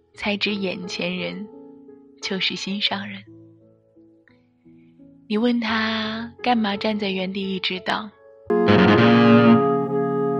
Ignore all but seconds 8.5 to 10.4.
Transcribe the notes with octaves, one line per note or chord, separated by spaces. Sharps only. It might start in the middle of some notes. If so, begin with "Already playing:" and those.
Already playing: F#3 A#3 F4 G#4
G#2
F#2
G#2
A#2 C#3 F3 A#3 C#4 G#4
C#3 F3 A#3 C#4 G#4